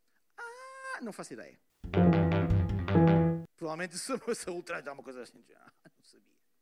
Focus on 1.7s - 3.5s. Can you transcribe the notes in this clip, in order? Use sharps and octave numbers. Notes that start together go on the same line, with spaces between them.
F2
G2 F3
F2 E3
G2
F2
G2
F2
G2
F2
G2
F2
G2
F2 E3
G2
F2